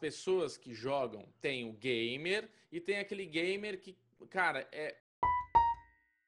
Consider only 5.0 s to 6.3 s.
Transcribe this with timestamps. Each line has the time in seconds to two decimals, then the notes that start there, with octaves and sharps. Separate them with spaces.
5.23 B5
5.55 A#5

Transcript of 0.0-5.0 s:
pessoas que jogam tem o gamer e tem aquele gamer que, cara, é,